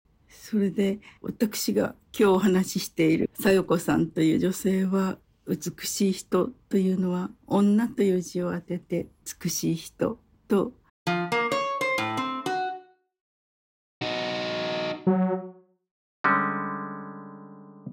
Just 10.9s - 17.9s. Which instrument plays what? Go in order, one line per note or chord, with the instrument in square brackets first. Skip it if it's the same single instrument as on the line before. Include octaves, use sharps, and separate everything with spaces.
[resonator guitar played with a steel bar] F3
A#3
C#5
C5
A2
C4
F#4
[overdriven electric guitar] D#4 F#4
[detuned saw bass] F#3
[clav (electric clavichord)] D3 G3 G#3 C#4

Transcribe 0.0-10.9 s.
それで私が今日お話ししているさよこさんという女性は美しい人というのは女という字を当てて美しい人と